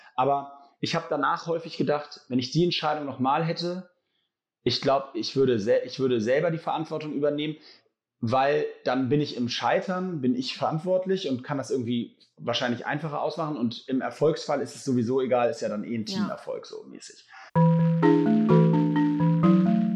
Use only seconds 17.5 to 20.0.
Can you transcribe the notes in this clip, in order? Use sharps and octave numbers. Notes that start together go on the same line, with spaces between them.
E3
E3
D4 E4 G#4
A3
E3 F#4 A4
D4
D4
E3
F#3 E4
A3